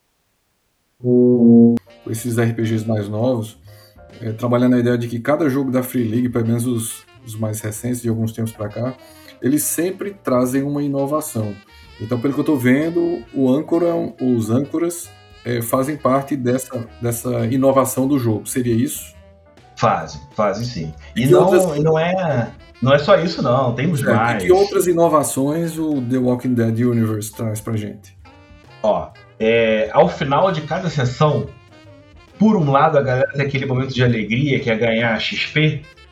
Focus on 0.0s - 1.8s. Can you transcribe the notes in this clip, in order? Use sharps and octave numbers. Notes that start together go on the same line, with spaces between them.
B2
A#2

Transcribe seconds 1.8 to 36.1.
com esses RPGs mais novos, é, trabalhando a ideia de que cada jogo da Free League, pelo menos os, os mais recentes, de alguns tempos para cá, eles sempre trazem uma inovação. Então, pelo que eu estou vendo, o âncora, os âncoras é, fazem parte dessa, dessa inovação do jogo. Seria isso? Fazem, fazem sim. E, e não, outras... não, é, não é só isso, não. Temos é, mais. E que outras inovações o The Walking Dead Universe traz pra gente? Ó, é, ao final de cada sessão, por um lado, a galera tem aquele momento de alegria que é ganhar XP,